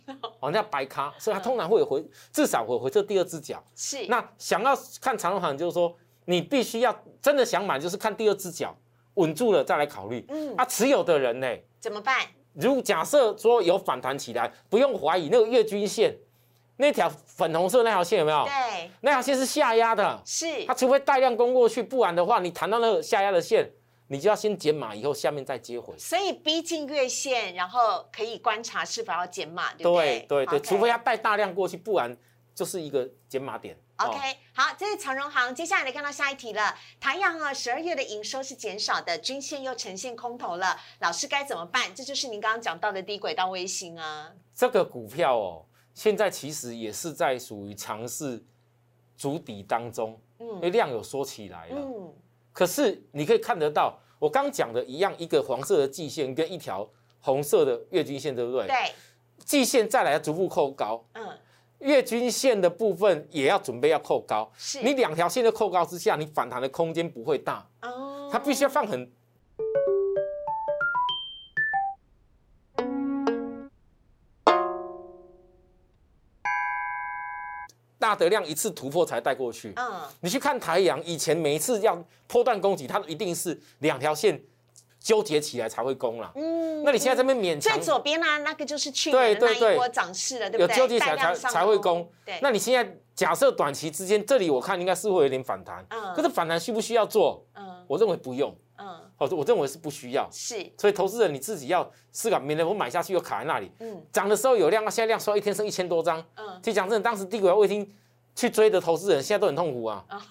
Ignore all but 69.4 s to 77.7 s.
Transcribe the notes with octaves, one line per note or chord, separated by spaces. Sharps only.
A4
C#5
G4
D5
A5
D5
F6
B5
G7
A6
G5
B3 C#4
A#3
F#3 F4 D#5
G#5 B5 G6 G#6 C7 C#7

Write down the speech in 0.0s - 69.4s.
哦，那白咖，所以它通常会有回，至少会回撤第二只脚。是，那想要看长荣行，就是说你必须要真的想买，就是看第二只脚稳住了再来考虑。嗯，啊，持有的人呢怎么办？如假设说有反弹起来，不用怀疑那个月均线那条粉红色那条线有没有？对，那条线是下压的。是，它除非带量攻过去，不然的话，你弹到那个下压的线。你就要先减码，以后下面再接回。所以逼近月线，然后可以观察是否要减码，对不对？对对对，除非要带大量过去，不然就是一个减码点。OK，好，这是长荣行。接下来来看到下一题了。台阳啊，十二月的营收是减少的，均线又呈现空头了，老师该怎么办？这就是您刚刚讲到的低轨道卫星啊。这个股票哦，现在其实也是在属于尝试筑底当中，嗯，因为量有缩起来了，嗯。可是你可以看得到，我刚讲的一样，一个黄色的季线跟一条红色的月均线，对不对？对。季线再来逐步扣高，嗯，月均线的部分也要准备要扣高。是。你两条线的扣高之下，你反弹的空间不会大。哦。它必须要放很